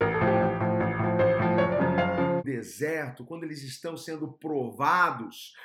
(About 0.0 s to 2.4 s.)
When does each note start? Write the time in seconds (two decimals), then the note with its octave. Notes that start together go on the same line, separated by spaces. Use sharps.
0.01 A1 A#4
0.14 A4
0.21 A2 F3
0.28 G4
0.40 A1
0.60 A2 F3
0.80 A1
0.99 A2 F3
1.19 A1 C5
1.39 A2 F3
1.58 F#1 C#5
1.72 D5
1.78 F#2 C#3 F3
1.98 F#1 F5
2.18 C#3 F3